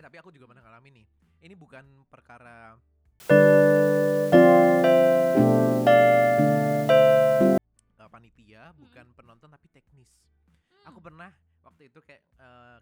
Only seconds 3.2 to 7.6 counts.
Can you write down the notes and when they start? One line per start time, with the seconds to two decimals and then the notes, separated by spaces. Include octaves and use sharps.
3.30 D3 G3 D4 B4 D5
4.32 F3 C4 F4 D5 F5
4.84 C5 E5
5.35 B2 A3 D4 G4
5.87 D5 F5
6.38 D3 A3 D4
6.89 C5 E5
7.40 G3 C4 F4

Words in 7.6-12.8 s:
uh, panitia, bukan penonton tapi teknis. Hmm. Aku pernah waktu itu kayak uh,